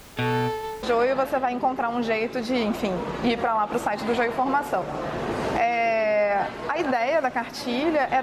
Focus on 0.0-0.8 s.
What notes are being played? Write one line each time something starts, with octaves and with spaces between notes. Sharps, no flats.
B2 A4